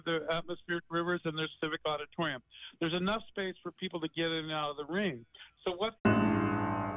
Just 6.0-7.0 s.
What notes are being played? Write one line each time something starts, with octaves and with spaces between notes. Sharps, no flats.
A1 G2 G#3 G#4 F#6 E7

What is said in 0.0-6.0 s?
the atmospheric rivers and there's civic auditorium. There's enough space for people to get in and out of the ring. So what